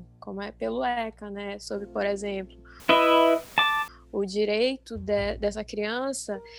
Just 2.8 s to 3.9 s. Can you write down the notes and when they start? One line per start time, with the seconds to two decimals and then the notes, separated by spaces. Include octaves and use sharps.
2.89 E4 B4 D#5 E5
3.58 A5 D6